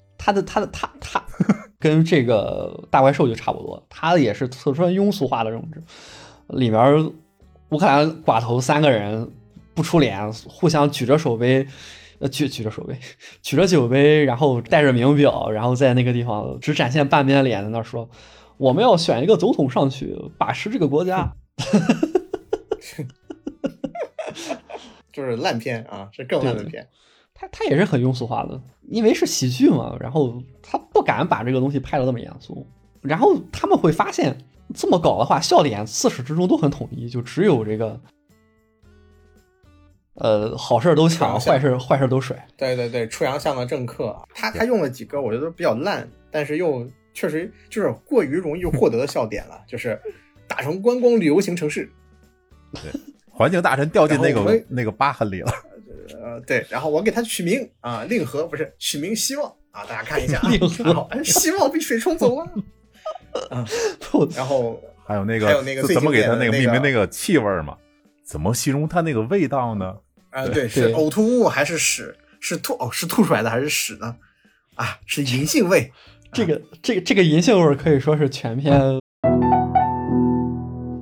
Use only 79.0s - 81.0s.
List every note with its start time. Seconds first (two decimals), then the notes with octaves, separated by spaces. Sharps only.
79.24 E2 B2 F#3 B3 E5
79.42 A5
79.52 F#5
79.75 F#5
79.80 A5
80.08 E2 B2 F#3 B3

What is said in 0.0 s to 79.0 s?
他的他的他他跟这个大怪兽就差不多，他也是特殊庸俗化的政治。里面乌克兰寡头三个人不出脸，互相举着手杯。呃，举举着手杯，举着酒杯，然后带着名表，然后在那个地方只展现半边脸，在那说：“我们要选一个总统上去把持这个国家。”就是烂片啊，是更烂的片。他他也是很庸俗化的，因为是喜剧嘛，然后他不敢把这个东西拍的那么严肃。然后他们会发现，这么搞的话，笑点自始至终都很统一，就只有这个。呃，好事都抢，坏事坏事都甩。对对对，出洋相的政客，他他用了几个我觉得比较烂，但是又确实就是过于容易获得的笑点了， 就是打成观光旅游型城市。对，环境大臣掉进那个那个疤痕里了。呃对，然后我给它取名啊令和不是取名希望啊，大家看一下啊， 令和然后哎希望被水冲走了，不然后还有那个还有那个怎么给它那个命名那个气味儿嘛？怎么形容它那个味道呢？啊对是呕吐物还是屎？是吐哦是吐出来的还是屎呢？啊是银杏味，这个这个这个银杏味儿可以说是全片